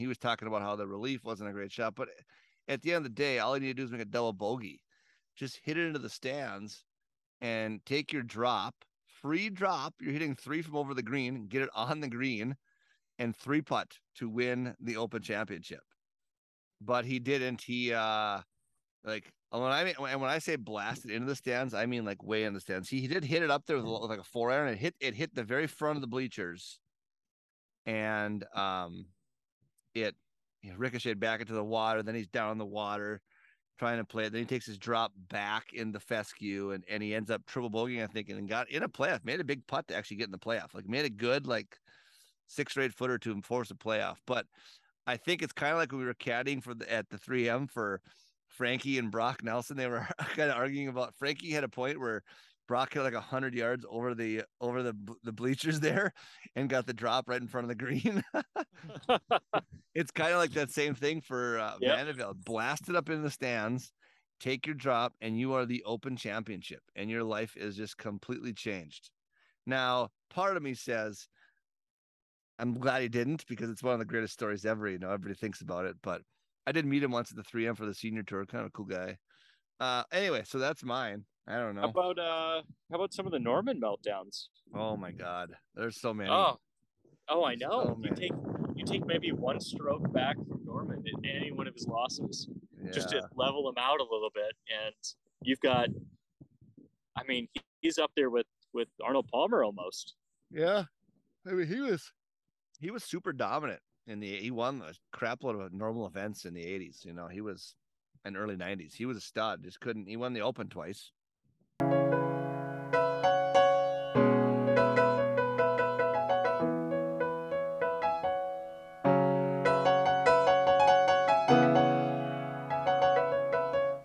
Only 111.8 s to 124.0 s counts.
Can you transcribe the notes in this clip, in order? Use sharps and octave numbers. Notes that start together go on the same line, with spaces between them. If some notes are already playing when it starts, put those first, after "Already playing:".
Already playing: C#3 E3 C#4
C#5
B4
B4 E5
C#5 F#5
C#5 F#5
B2 G#3 C#4
C#5
B4 E5
B4 E5
C#5
B4
B4 E5
B4 E5
B4 E5
E5 G#5
C#5 F#5
B4 E5
E3 B3
C#5
B4
C#5
B4 E5
E5 G#5
C#5 F#5
C#3 F#3 C#4
B4 E5
C#5 F#5
C#5 F#5
B4 E5
C#5 F#5
C#5 F#5
G#5
C#5 F#5
C#5 F#5
E5 G#5
C#3 E3 B3 F#5
E5
C#5 F#5
E5 G#5
C#5 F#5
C#5 F#5
B4 E5
C#5
B4 E5
C#5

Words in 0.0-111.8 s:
he was talking about how the relief wasn't a great shot. But at the end of the day, all you need to do is make a double bogey. Just hit it into the stands and take your drop, free drop. You're hitting three from over the green, get it on the green, and three putt to win the Open Championship. But he didn't. He uh like when I mean and when I say blasted into the stands, I mean like way in the stands. He, he did hit it up there with, with like a four iron. It hit it hit the very front of the bleachers, and um, it, it ricocheted back into the water. Then he's down in the water trying to play it. Then he takes his drop back in the fescue, and and he ends up triple bogeying, I think, and got in a playoff. Made a big putt to actually get in the playoff. Like made a good like six or eight footer to enforce a playoff. But I think it's kind of like we were caddying for the at the 3M for Frankie and Brock Nelson. They were kind of arguing about Frankie had a point where Brock hit like a hundred yards over the over the the bleachers there and got the drop right in front of the green. it's kind of like that same thing for uh, Yep. Van de Velde. Blast it up in the stands, take your drop, and you are the Open Championship, and your life is just completely changed. Now, part of me says, I'm glad he didn't because it's one of the greatest stories ever. You know, everybody thinks about it, but I did meet him once at the 3M for the senior tour. Kind of a cool guy. Uh, anyway, so that's mine. I don't know. How know. about uh how about some of the Norman meltdowns? Oh my God, there's so many. Oh, oh, I know. So you take you take maybe one stroke back from Norman in any one of his losses, just to level him out a little bit, and you've got. I mean, he's up there with with Arnold Palmer almost. Yeah, I mean he was he was super dominant in the he won a crap load of normal events in the '80s. You know, he was in early '90s. He was a stud. Just couldn't. He won the Open twice,